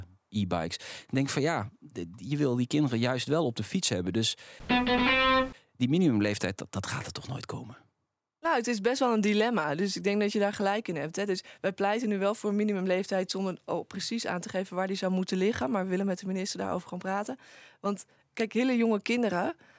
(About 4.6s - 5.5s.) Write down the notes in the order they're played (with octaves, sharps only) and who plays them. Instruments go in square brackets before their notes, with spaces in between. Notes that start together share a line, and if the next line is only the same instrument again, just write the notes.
[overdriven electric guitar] B3
B3
B3
C4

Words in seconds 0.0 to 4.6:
e-bikes. Ik denk van ja, je wil die kinderen juist wel op de fiets hebben. Dus